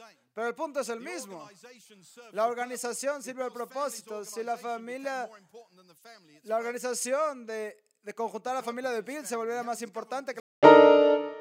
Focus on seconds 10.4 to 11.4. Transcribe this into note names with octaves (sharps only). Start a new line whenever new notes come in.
D4 A4 A#4 D#5 A#5